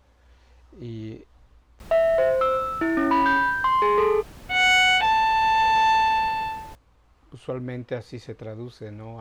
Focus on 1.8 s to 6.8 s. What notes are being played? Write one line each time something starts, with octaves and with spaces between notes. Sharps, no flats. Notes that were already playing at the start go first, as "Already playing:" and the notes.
E5
C5
E6
E4
C#4
B5
G6
C6
G#4
A4
F#5
A5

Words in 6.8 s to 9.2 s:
usualmente así se traduce, ¿no?